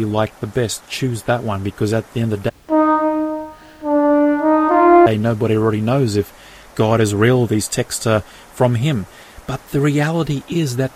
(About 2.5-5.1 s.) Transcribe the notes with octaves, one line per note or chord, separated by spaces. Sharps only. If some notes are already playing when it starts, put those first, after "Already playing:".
D#4
D4
D#4
F4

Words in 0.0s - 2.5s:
you like the best? Choose that one because at the end of the